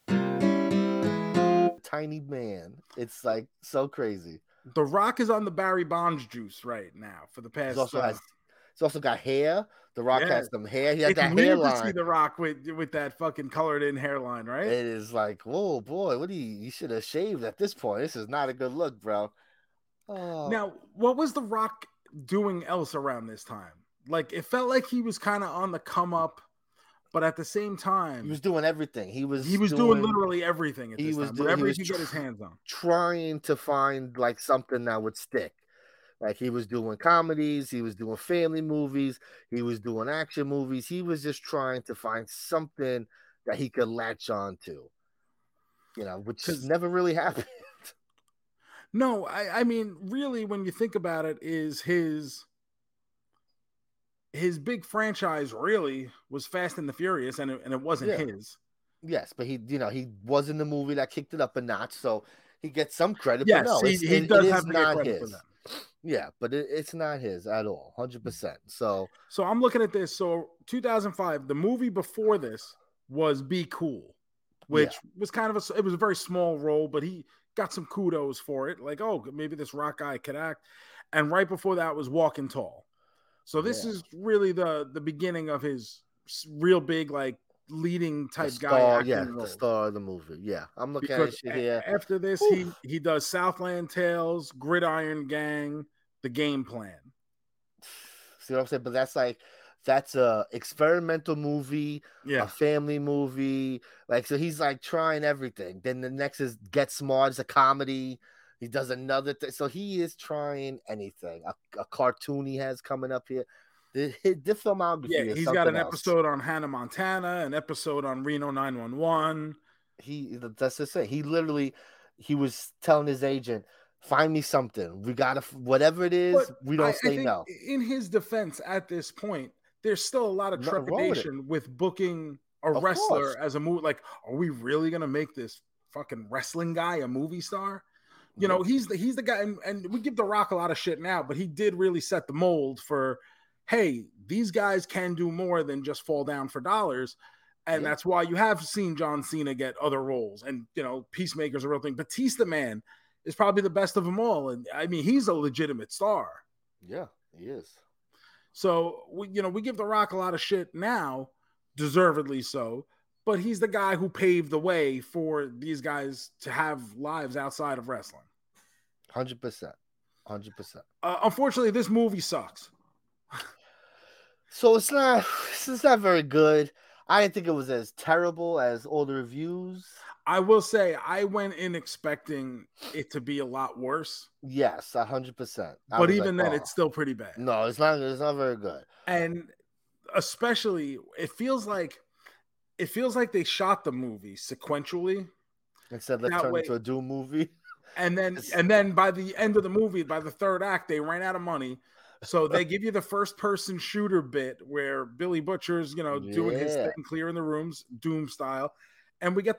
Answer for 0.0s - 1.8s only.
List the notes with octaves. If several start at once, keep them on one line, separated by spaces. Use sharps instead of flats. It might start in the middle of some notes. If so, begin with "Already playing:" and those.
C3 G3 A#3 F4
G3 C#4 E4
G3 C4 E4
E3 G#3 E4
F3 G#3 C4 F4